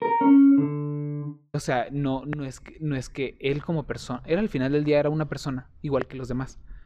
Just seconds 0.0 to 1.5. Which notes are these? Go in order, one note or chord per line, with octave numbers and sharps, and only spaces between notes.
A#4
C#4
D3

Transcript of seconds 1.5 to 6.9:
O sea, no, no, es que, no es que él como persona, era al final del día era una persona, igual que los demás.